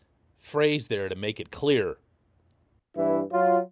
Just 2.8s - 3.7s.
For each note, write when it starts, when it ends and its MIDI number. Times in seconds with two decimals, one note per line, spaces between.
2.97 3.21 43
2.97 3.21 52
2.97 3.21 64
3.33 3.58 54
3.33 3.58 65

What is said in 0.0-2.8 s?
phrase there to make it clear